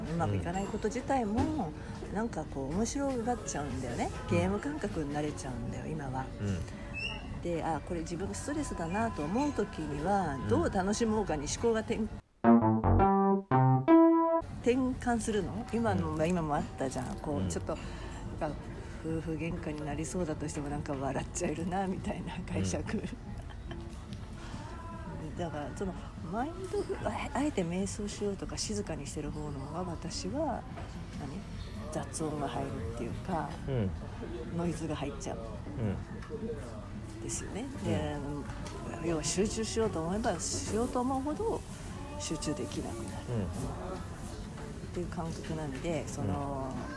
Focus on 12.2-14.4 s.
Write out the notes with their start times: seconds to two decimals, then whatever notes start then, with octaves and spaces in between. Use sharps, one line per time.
12.44 A#2
12.62 A2
12.84 F#1
12.99 G3
13.51 C3
13.88 E4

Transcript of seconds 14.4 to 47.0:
転換するの？今の、今もあったじゃん。こう、うん。ちょっと夫婦喧嘩になりそうだとしてもなんか笑っちゃえるなみたいな解釈、だからそのマインドフああえて瞑想しようとか静かにしてる方の方が私は何雑音が入るっていうかうん。ノイズが入っちゃううんですよね、であの要は集中しようと思えばしようと思うほど集中できなくなる。っていう感覚なんでその、